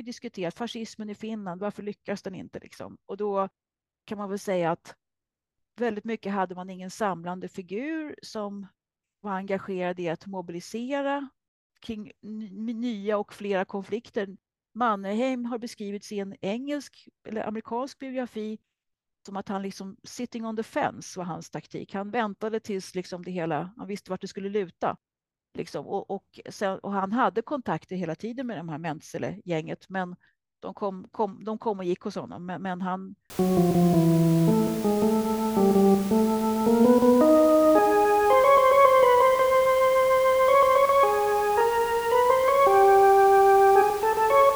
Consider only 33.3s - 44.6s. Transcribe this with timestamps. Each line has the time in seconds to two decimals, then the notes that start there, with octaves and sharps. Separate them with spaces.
33.39 F#3
33.57 F3
33.75 F3
33.93 E3
34.48 A3
34.84 G#3
35.02 A3
35.57 G3
35.75 G3
36.11 A3
36.66 A#3
36.84 B3
37.02 B3
37.21 D#4
37.75 G#4
38.30 C5
38.44 C#5
38.57 C5
38.71 C#5
38.85 C5
39.03 B4
39.20 C5
39.39 C5
40.48 C#5
40.62 C5
40.75 C#5
40.89 C#5
41.03 G#4
41.57 A#4
42.11 B4
42.30 C5
42.48 C#5
42.67 G4
43.76 G#4
44.03 A4
44.17 A4
44.30 C#5